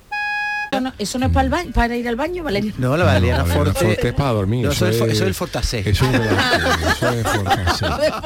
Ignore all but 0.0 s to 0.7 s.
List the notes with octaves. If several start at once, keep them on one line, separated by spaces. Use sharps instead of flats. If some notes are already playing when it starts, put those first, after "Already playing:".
G#5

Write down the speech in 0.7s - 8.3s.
eso no, eso no es para, el baño, para ir al baño, Valeria. No, la valeriana No, forte. forte es para dormir. No, eso, es, el fortasé. Eso es, eso es fortasé.